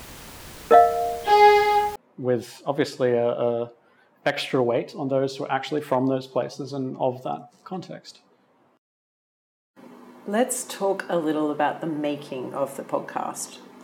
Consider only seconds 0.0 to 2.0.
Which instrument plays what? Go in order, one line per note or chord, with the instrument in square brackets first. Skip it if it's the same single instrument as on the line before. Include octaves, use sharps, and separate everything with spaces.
[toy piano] A#4 D#5 F5
[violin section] G#4